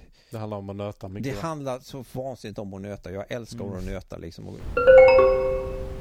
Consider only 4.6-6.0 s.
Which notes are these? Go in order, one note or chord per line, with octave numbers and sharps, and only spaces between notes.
B4
C5
G5
A#5
G4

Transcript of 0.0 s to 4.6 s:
Det handlar om att nöta mycket det va? handlar så vansinnigt om att nöta. Jag älskar Mm. att nöta liksom. Och